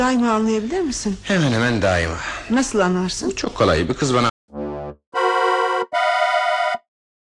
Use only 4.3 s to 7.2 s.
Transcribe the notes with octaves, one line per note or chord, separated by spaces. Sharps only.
D2
F#4 A#4 C5 B5
D#5 F5 F#5 B5